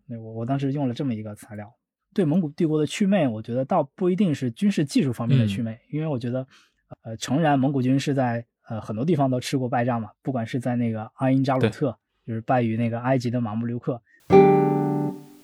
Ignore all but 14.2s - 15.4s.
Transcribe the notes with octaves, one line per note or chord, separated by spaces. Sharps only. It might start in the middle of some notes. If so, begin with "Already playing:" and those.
D3 F#3 G#3 B3 G4